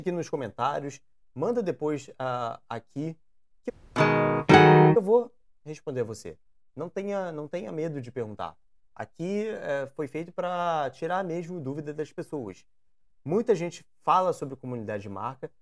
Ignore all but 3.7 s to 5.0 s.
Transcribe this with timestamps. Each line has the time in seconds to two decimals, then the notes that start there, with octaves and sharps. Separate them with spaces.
3.96 B2 D#3 G#3
4.49 D#3 F#3 G3 D#4 F#4 G#4 A4 F#5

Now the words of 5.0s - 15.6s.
eu vou responder a você. Não tenha, não tenha medo de perguntar. Aqui uh, foi feito para tirar mesmo dúvida das pessoas. Muita gente fala sobre comunidade de marca,